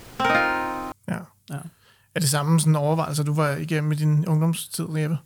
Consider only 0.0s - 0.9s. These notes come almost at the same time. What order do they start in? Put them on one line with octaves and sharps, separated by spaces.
C4 A#4 D#4 F4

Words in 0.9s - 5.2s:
Ja. ja. Er det samme sådan overvejelser, du var igennem i din ungdomstid, Jeppe?